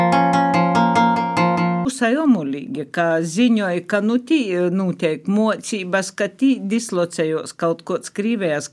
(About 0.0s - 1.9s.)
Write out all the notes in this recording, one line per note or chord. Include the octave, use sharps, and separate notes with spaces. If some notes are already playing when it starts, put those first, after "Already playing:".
Already playing: F3 A#3
C#4
C#4
F3
A#3
A#3
A#3
F3
F3